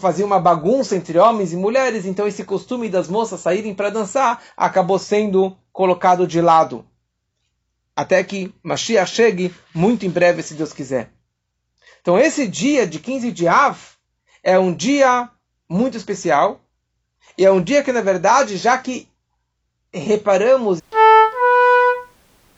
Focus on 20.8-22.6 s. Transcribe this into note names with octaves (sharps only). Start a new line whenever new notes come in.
A4
B4